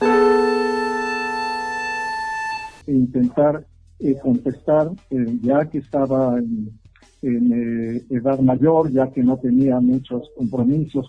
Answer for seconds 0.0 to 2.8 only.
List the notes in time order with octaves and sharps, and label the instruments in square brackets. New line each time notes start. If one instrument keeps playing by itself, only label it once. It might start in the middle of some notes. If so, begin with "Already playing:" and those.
[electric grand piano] B3 A4 [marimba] G#4 [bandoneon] A5